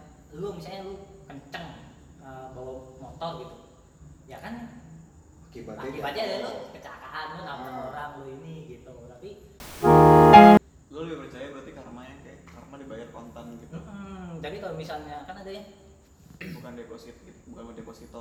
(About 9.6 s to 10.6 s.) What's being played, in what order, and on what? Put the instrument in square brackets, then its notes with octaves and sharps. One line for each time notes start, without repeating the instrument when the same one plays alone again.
[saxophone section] D#2 D#3 A#3 F4 G#4
[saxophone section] F3 G#3 [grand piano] F5 G#5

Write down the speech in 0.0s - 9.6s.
lu misalnya lu kenceng uh, bawa motor gitu, ya kan Akibatnya akibatnya ada jatuh. lu kecelakaan lu nabrak Ah. orang lu ini gitu. Tapi